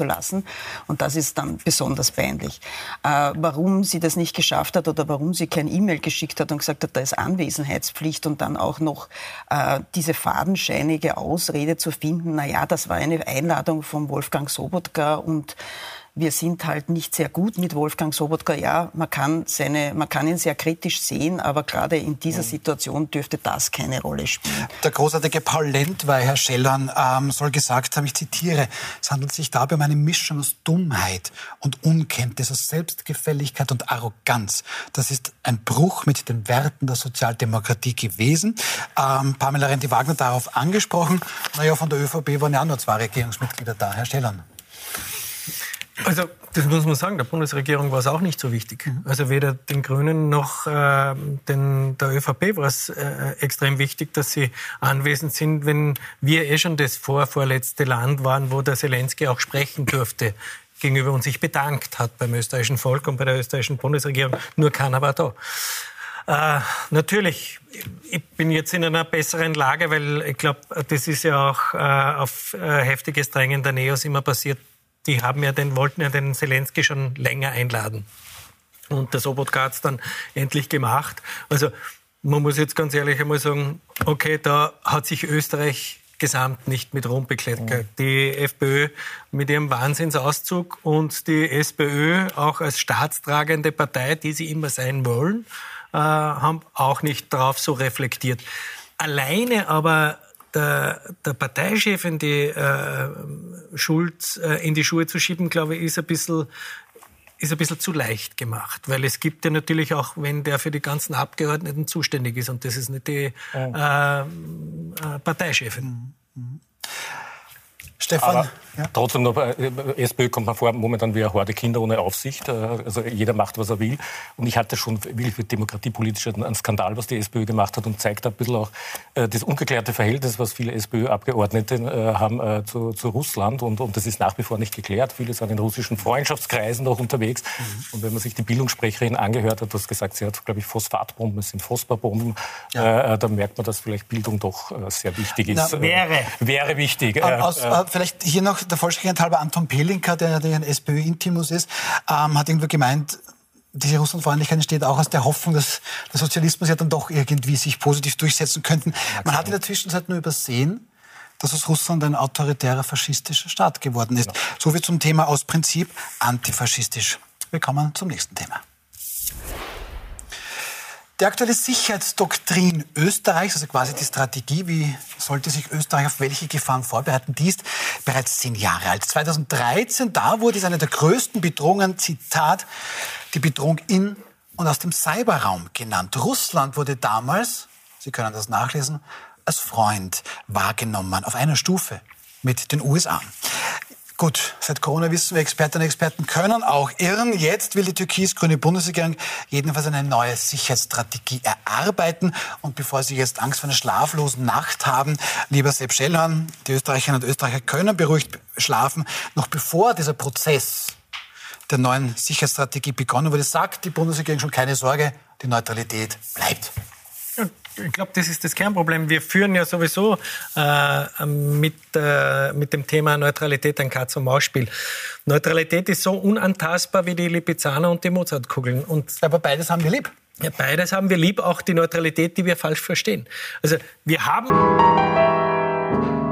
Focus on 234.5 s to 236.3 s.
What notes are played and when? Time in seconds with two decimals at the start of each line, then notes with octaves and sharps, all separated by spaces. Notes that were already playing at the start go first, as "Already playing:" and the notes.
Already playing: G2 E3 G#3 C#6
234.60 B5
234.79 A#5
234.97 G5
235.16 E5
235.90 D#2 C#3 G#3